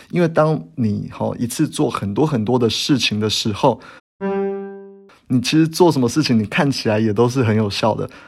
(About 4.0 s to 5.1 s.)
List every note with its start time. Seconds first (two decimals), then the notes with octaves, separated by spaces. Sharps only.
4.21 G3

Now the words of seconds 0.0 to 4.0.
因为当你哈一次做很多很多的事情的时候，